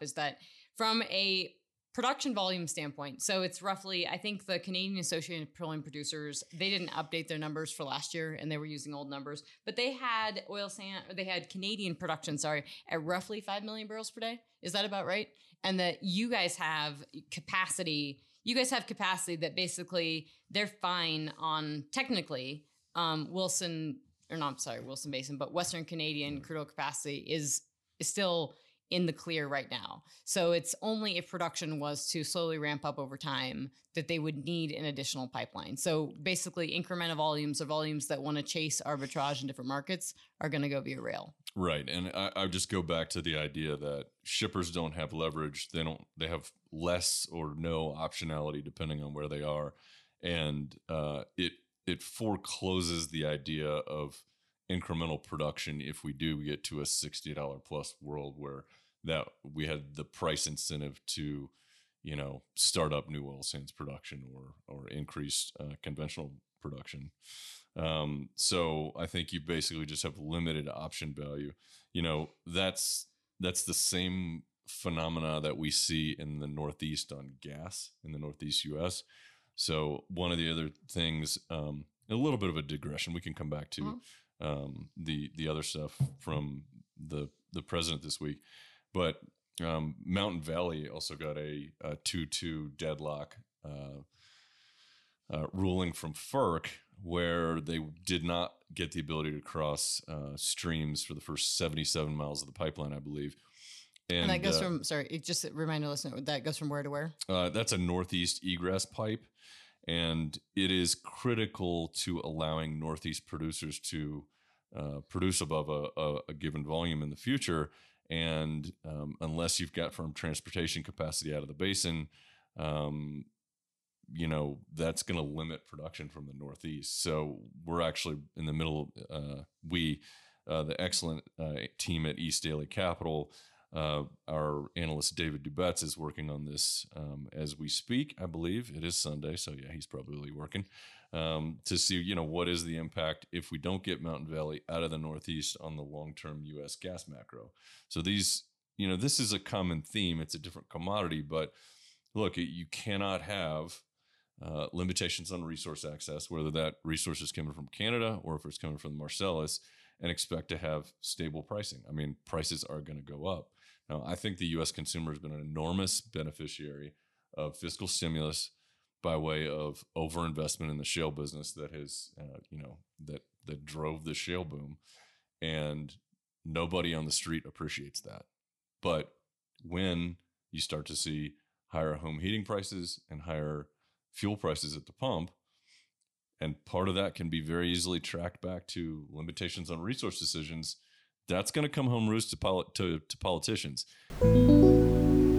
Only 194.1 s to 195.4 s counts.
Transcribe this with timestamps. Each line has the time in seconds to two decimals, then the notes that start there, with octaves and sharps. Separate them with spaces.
194.21 A1 A2 E3 B4
194.35 B3
194.49 D4
194.63 F#4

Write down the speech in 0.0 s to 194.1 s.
Is that from a production volume standpoint, so it's roughly, I think the Canadian Associated Petroleum Producers, they didn't update their numbers for last year and they were using old numbers, but they had oil sand, or they had Canadian production, sorry, at roughly 5 million barrels per day. Is that about right? And that you guys have capacity, you guys have capacity that basically they're fine on technically um, Williston, or not, sorry, Williston Basin, but Western Canadian crude oil capacity is, is still in the clear right now. So it's only if production was to slowly ramp up over time that they would need an additional pipeline. So basically, incremental volumes or volumes that want to chase arbitrage in different markets are going to go via rail. Right, and I, I just go back to the idea that shippers don't have leverage. They don't. They have less or no optionality depending on where they are, and uh, it it forecloses the idea of incremental production if we do get to a $60 plus world where that we had the price incentive to you know start up new oil sands production or or increase uh, conventional production. Um, so i think you basically just have limited option value. You know that's that's the same phenomena that we see in the northeast on gas in the northeast us so one of the other things um, a little bit of a digression we can come back to mm-hmm um, the the other stuff from the the president this week. But um, Mountain Valley also got a, a two two deadlock uh, uh, ruling from FERC where they did not get the ability to cross uh, streams for the first 77 miles of the pipeline, I believe. And, and that goes uh, from sorry, just remind the listener that goes from where to where? Uh, that's a northeast egress pipe and it is critical to allowing Northeast producers to uh, produce above a, a, a, given volume in the future. And um, unless you've got firm transportation capacity out of the basin, um, you know that's going to limit production from the Northeast. So we're actually in the middle. Uh, we, uh, the excellent uh, team at East Daley Capital, uh, our analyst David Dubetz is working on this um, as we speak. I believe it is Sunday, so yeah, he's probably working um, to see you know what is the impact if we don't get Mountain Valley out of the Northeast on the long-term U.S. gas macro. So these, you know, this is a common theme. It's a different commodity, but look, you cannot have uh, limitations on resource access, whether that resource is coming from Canada or if it's coming from the Marcellus, and expect to have stable pricing. I mean, prices are going to go up. Now, I think the U.S. consumer has been an enormous beneficiary of fiscal stimulus by way of overinvestment in the shale business that has, uh, you know, that that drove the shale boom, and nobody on the street appreciates that. But when you start to see higher home heating prices and higher fuel prices at the pump, and part of that can be very easily tracked back to limitations on resource decisions that's going to come home roost to, poli- to, to politicians.